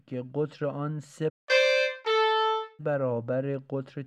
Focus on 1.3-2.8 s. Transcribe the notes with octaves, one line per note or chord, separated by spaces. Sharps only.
C5 D5
A4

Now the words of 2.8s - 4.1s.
برابر قطر